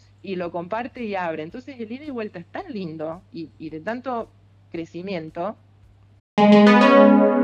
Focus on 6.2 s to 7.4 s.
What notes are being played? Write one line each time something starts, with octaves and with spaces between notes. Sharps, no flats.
G#3
G#3
B3
C#4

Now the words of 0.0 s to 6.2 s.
y lo comparte y abre. Entonces, el ida y vuelta es tan lindo y, y de tanto crecimiento